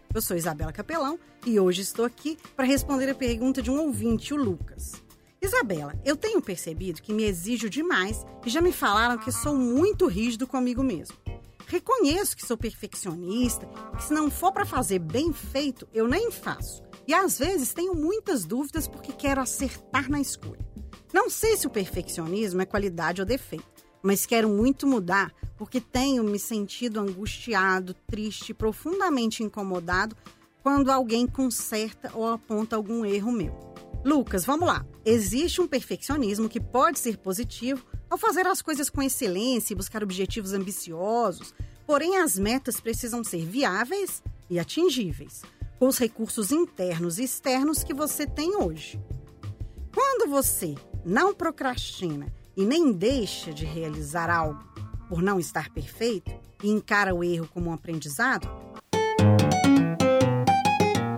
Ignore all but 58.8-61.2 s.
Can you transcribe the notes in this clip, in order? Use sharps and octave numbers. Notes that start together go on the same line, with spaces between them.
A4
G#2
D2
F#5
C#4
E3
C4
B2
G5
G#5
G#4
A#2